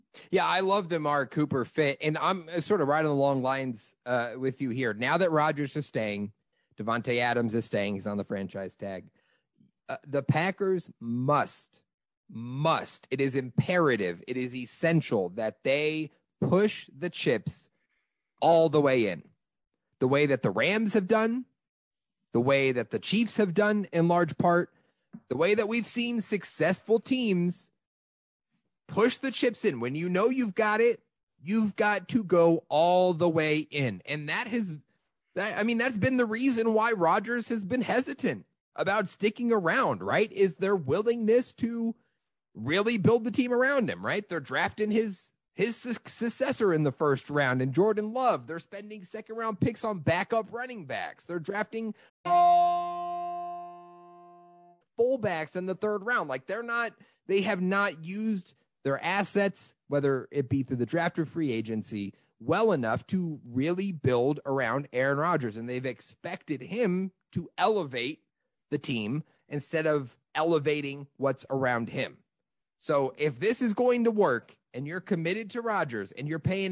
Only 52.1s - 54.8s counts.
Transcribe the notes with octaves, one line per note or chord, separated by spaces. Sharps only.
F3 F4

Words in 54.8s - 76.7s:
fullbacks in the third round. Like they're not, they have not used their assets, whether it be through the draft or free agency, well enough to really build around Aaron Rodgers. And they've expected him to elevate the team instead of elevating what's around him. So if this is going to work and you're committed to Rodgers and you're paying